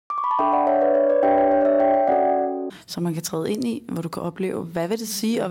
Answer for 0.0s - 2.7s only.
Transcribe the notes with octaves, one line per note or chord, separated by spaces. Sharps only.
D6
C#6
B5
A5
D4 A4 E5 G5
D5 F#5
C#5 E5
B4 D5
C#5
B4 D5
D4 G4 E5 G5
C#5
C#5
D5
C#5 E5
E5 G5
E5 G5
C#4 F#4 A4 D5 F#5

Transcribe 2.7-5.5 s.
som man kan træde ind i, hvor du kan opleve, hvad vil det sige at